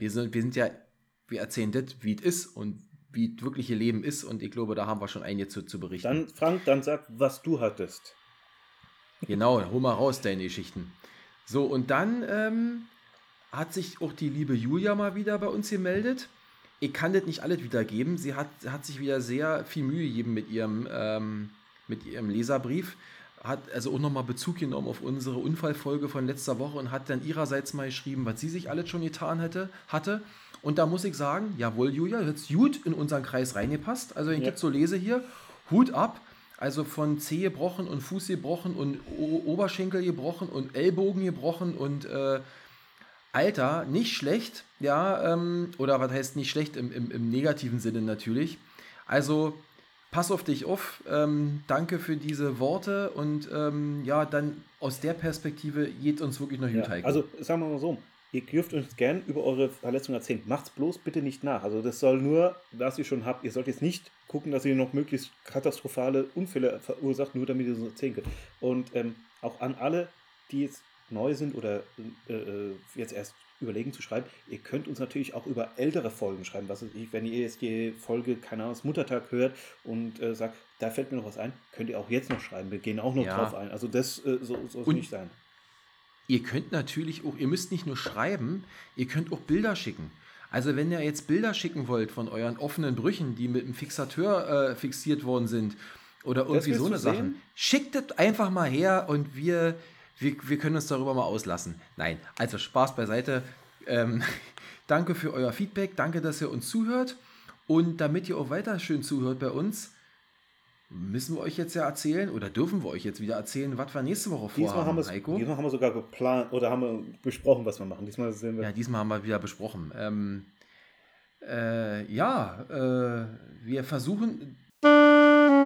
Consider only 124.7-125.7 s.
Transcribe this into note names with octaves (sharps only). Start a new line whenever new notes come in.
D4
C#4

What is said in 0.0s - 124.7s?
wir sind, wir sind ja, wir erzählen das, wie es ist und wie das wirkliche Leben ist und ich glaube, da haben wir schon einiges zu, zu berichten. Dann, Frank, dann sag, was du hattest. Genau, hol mal raus deine Geschichten. So, und dann ähm, hat sich auch die liebe Julia mal wieder bei uns gemeldet. Ich kann das nicht alles wiedergeben. Sie hat, hat sich wieder sehr viel Mühe gegeben mit ihrem, ähm, mit ihrem Leserbrief. Hat also auch nochmal Bezug genommen auf unsere Unfallfolge von letzter Woche und hat dann ihrerseits mal geschrieben, was sie sich alles schon getan hätte, hatte. Und da muss ich sagen, jawohl, Julia, du hast gut in unseren Kreis reingepasst. Also, ich Ja. das so lese hier, Hut ab. Also von Zeh gebrochen und Fuß gebrochen und o Oberschenkel gebrochen und Ellbogen gebrochen und äh, Alter, nicht schlecht, ja, ähm, oder was heißt nicht schlecht im, im, im negativen Sinne natürlich. Also pass auf dich auf, ähm, danke für diese Worte und ähm, ja, dann aus der Perspektive geht uns wirklich noch gut, Ja, also sagen wir mal so, ihr dürft uns gern über eure Verletzung erzählen. Macht's bloß bitte nicht nach. Also das soll nur, was ihr schon habt. Ihr sollt jetzt nicht gucken, dass ihr noch möglichst katastrophale Unfälle verursacht, nur damit ihr es uns erzählen könnt. Und ähm, auch an alle, die jetzt neu sind oder äh, äh, jetzt erst überlegen zu schreiben, ihr könnt uns natürlich auch über ältere Folgen schreiben. Was ich, wenn ihr jetzt die Folge, keine Ahnung, Muttertag hört und äh, sagt, da fällt mir noch was ein, könnt ihr auch jetzt noch schreiben. Wir gehen auch noch Ja. drauf ein. Also das äh, so soll es Und- nicht sein. Ihr könnt natürlich auch, ihr müsst nicht nur schreiben, ihr könnt auch Bilder schicken. Also wenn ihr jetzt Bilder schicken wollt von euren offenen Brüchen, die mit einem Fixateur äh, fixiert worden sind oder irgendwie so eine? Sachen, schickt das einfach mal her und wir, wir, wir können uns darüber mal auslassen. Nein, also Spaß beiseite. Ähm, danke für euer Feedback, danke, dass ihr uns zuhört und damit ihr auch weiter schön zuhört bei uns, müssen wir euch jetzt ja erzählen oder dürfen wir euch jetzt wieder erzählen, was wir nächste Woche vorhaben, Diesmal haben, Heiko? diesmal haben wir sogar geplant oder haben wir besprochen, was wir machen. Diesmal sind wir. Ja, diesmal haben wir wieder besprochen. Ähm, äh, ja, äh, wir versuchen,